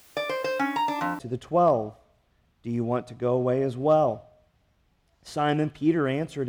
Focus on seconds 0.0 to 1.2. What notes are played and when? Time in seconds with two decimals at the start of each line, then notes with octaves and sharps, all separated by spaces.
0.17 D5
0.29 C5
0.44 C5
0.59 C#4
0.76 A#5
0.88 D4
1.01 F2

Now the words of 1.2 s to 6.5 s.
to the twelve, Do you want to go away as well? Simon Peter answered